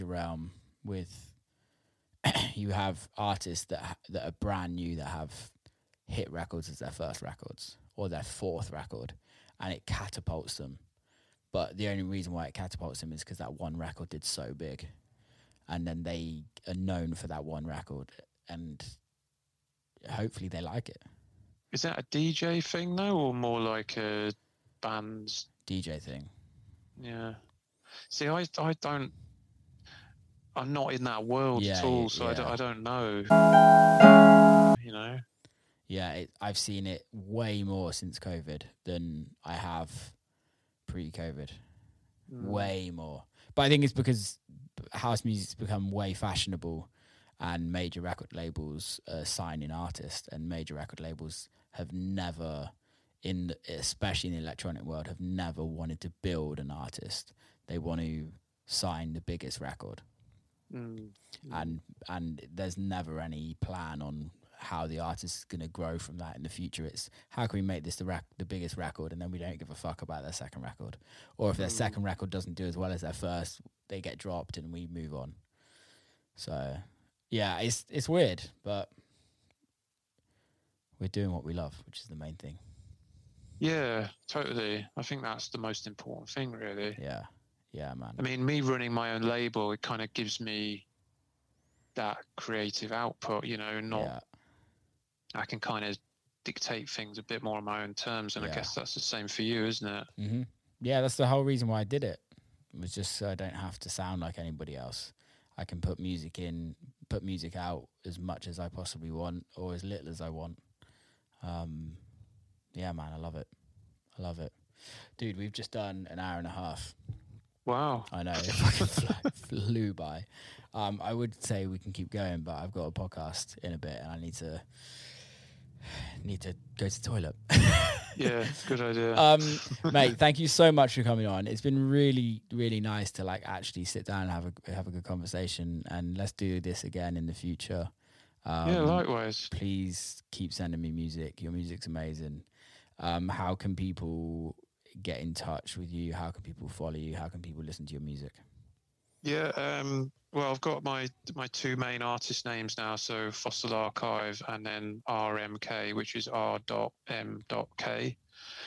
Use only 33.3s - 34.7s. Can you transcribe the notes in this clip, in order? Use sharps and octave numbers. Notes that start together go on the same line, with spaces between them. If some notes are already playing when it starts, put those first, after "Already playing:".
Already playing: E3 G#3 C#4 F5
G5
E3 G#3 C#4 F5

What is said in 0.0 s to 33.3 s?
realm, with you have artists that that are brand new that have hit records as their first records or their fourth record, and it catapults them. But the only reason why it catapults them is because that one record did so big, and then they are known for that one record, and hopefully they like it. Is that a DJ thing though, or more like a band's? DJ thing. Yeah. See, I I don't. I'm not in that world Yeah, at all, so I, don't. I don't know.